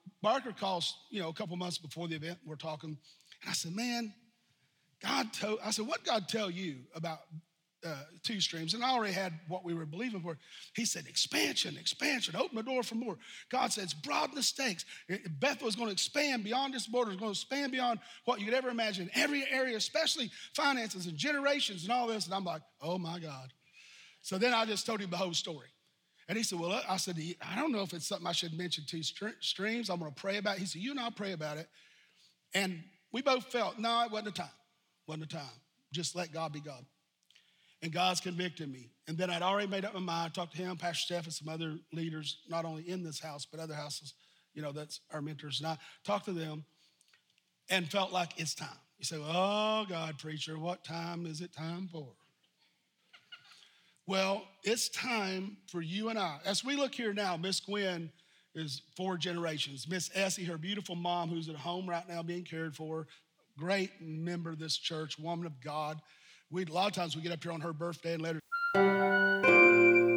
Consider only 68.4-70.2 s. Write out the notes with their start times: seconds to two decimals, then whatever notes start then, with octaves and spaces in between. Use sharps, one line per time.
68.52 F6
68.75 G3 F#5
69.09 F#6
69.43 A#2 C5 D7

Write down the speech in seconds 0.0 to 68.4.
Barker calls, you know, a couple months before the event, we're talking. And I said, man, God told, I said, what God tell you about uh, two streams? And I already had what we were believing for. He said, expansion, expansion, open the door for more. God says, broaden the stakes. Bethel is going to expand beyond this borders, going to expand beyond what you could ever imagine. Every area, especially finances and generations and all this. And I'm like, oh my God. So then I just told him the whole story. And he said, Well, I said, I don't know if it's something I should mention to streams. I'm going to pray about it. He said, You and I'll pray about it. And we both felt, no, it wasn't the time. Wasn't the time. Just let God be God. And God's convicted me. And then I'd already made up my mind. I talked to him, Pastor Steph, and some other leaders, not only in this house, but other houses. You know, that's our mentors. And I talked to them and felt like it's time. You say, Oh, God, preacher, what time is it time for? Well, it's time for you and I. As we look here now, Miss Gwen is four generations. Miss Essie, her beautiful mom, who's at home right now being cared for, great member of this church, woman of God. We, a lot of times we get up here on her birthday and let her